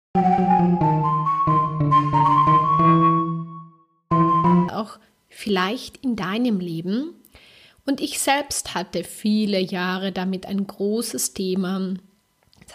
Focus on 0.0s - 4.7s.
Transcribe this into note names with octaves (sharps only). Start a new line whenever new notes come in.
F#3 G5
F#5
G5
F#3
G#5
F3
D#3 A5
C6
C#6
D#3 C6
D3
C6
D3 A#5
C#6
C6
D#3 C6
C#6
E3
E3 C6
C6
F3 B5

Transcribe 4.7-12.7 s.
auch vielleicht in deinem Leben. Und ich selbst hatte viele Jahre damit ein großes Thema. Es